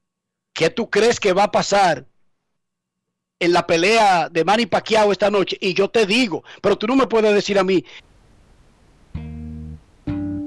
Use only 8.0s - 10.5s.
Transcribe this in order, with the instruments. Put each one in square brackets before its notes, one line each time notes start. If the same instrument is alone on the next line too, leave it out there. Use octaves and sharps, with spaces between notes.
[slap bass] D#2 A#3
[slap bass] D#1 A1 F#2 [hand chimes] D4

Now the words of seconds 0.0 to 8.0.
¿qué tú crees que va a pasar en la pelea de Manny Pacquiao esta noche? Y yo te digo, pero tú no me puedes decir a mí,